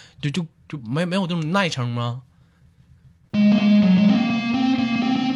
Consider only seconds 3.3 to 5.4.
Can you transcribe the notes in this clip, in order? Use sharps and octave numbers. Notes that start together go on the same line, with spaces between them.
G#3
A#3
G#3
F#3
G#3
C4
A#3
A#3
C4
A#3
A#3
C4
C4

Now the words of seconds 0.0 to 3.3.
就就就没没有这种耐称吗？